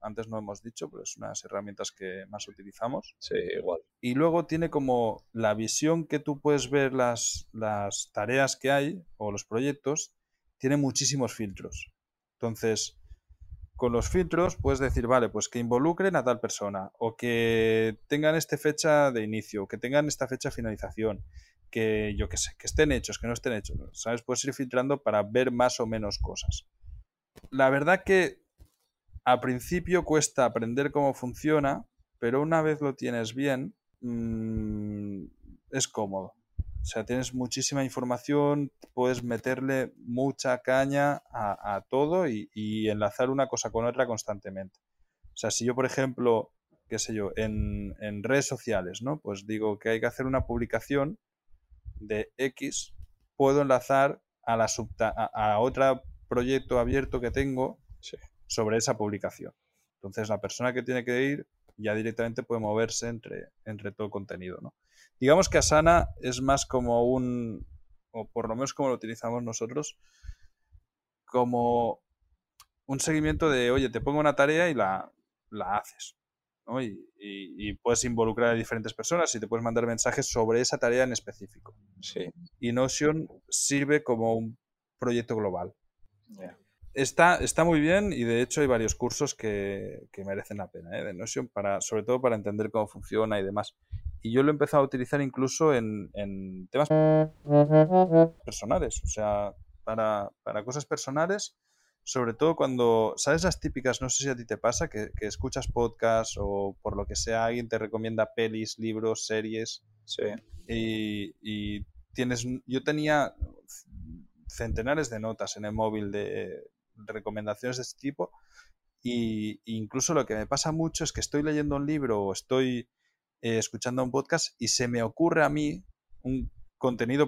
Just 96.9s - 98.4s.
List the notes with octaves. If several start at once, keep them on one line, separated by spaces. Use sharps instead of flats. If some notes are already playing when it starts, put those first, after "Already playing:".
Already playing: D#3
D3
D#3
F#3
E3